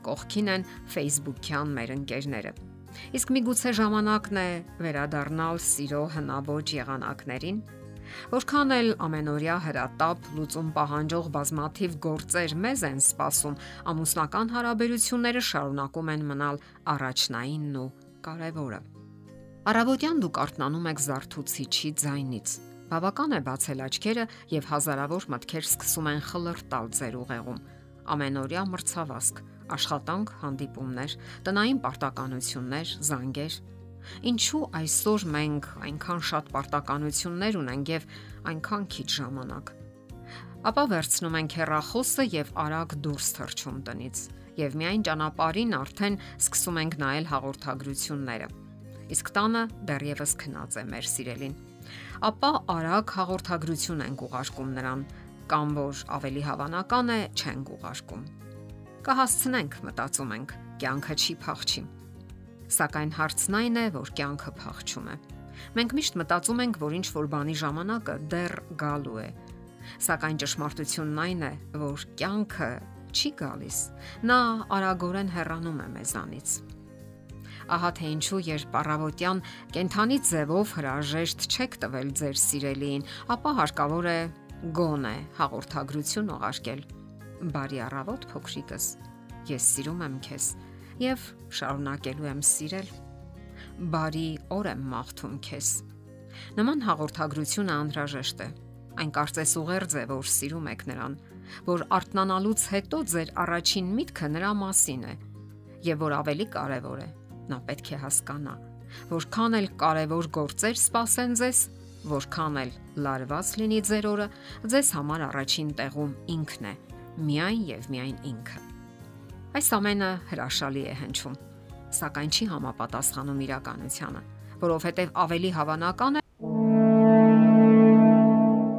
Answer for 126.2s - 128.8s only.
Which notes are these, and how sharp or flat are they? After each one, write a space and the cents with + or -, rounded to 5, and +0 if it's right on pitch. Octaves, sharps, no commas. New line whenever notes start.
D#3 +25 A3 +10 C#4 +5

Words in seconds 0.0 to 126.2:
կողքին են Facebook-յան մեր ընկերները։ Իսկ միգուցե ժամանակն է վերադառնալ սիրո հնաոճ եղանակներին, Որքան էլ ամենօրյա հրատապ լուծում պահանջող բազմաթիվ գործեր մեզ են սպասում, ամուսնական հարաբերությունները շարունակում են մնալ առաջնայինն ու կարևորը։ Արաբոդյան դուք արթնանում եք զարթուցիչի ձայնից Բավական է բացել աչքերը եւ հազարավոր մտքեր սկսում են խլրտալ ձեր ուղեղում։ Ամենօրյա մրցավազք, աշխատանք, հանդիպումներ, տնային պարտականություններ, զանգեր։ Ինչու այսօր մենք այնքան շատ պարտականություններ ունենք եւ այնքան քիչ ժամանակ։ Ապա վերցնում ենք հեռախոսը եւ արագ դուրս թռչում տնից եւ միայն ճանապարհին արդեն սկսում ենք նայել հաղորդագրությունները։ Իսկ տանը դեռևս քնած է մեր սիրելին ապա արագ հաղորդագրություն են ուղարկում նրան կամ որ ավելի հավանական է չեն ուղարկում։ Կհասցնենք, մտածում ենք, կյանքը չի փախչի։ Սակայն հարցն այն է, որ կյանքը փախչում է։ Մենք միշտ մտածում ենք, որ ինչ որ բանի ժամանակը դեռ գալու է։ Սակայն ճշմարտությունն այն է, որ կյանքը չի գալիս։ Նա արագորեն հեռանում է մեզանից Ահա թե ինչու երբ առավոտյան կենթանի ձևով հրաժեշտ չեք տվել ձեր սիրելիին, ապա հարկավոր է գոնե հաղորդագրություն ուղարկել։ Բարի առավոտ փոքրիկս։ Ես սիրում եմ քեզ եւ շարունակելու եմ սիրել։ Բարի օր եմ մաղթում քեզ։ Նման հաղորդագրությունը անհրաժեշտ է։ Այն կարծես ուղերձ է, որ սիրում եք նրան, որ արտանանալուց հետո ձեր առաջին միտքը նրա մասին է, եւ որ ավելի կարեւոր է, նա պետք է հասկանա, որքան էլ կարեւոր գործեր սпасեն ձեզ, որքան էլ լարված լինի ձեր օրը, ձեզ համար առաջին տեղում ինքն է, միայն եւ միայն ինքը։ Այս ամենը հրաշալի է հնչում, սակայն չի համապատասխանում իրականությանը, որովհետև ավելի հավանական